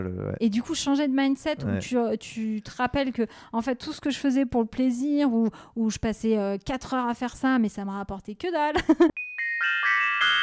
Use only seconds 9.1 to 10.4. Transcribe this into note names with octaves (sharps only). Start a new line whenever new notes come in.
D#7
A#6 C7
F6 G6 A6 A#6 E7 F#7
D6 G6 G#6 A#6 B6 C#7
E7
D#6 F6 F#6 G#6 C7 G7